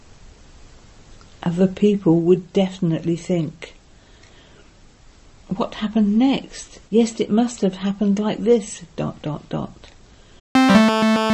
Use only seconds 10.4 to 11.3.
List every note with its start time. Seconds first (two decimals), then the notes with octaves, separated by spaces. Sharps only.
10.55 C4
10.70 G3
10.75 A3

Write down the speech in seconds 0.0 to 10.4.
Other people would definitely think, what happened next? Yes, it must have happened like this, dot, dot, dot.